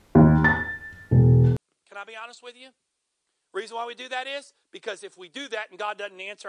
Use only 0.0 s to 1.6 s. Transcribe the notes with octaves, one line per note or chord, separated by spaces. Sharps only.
D#2
A6
E1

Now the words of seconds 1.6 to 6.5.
can I be honest with you? reason why we do that is because if we do that and God doesn't answer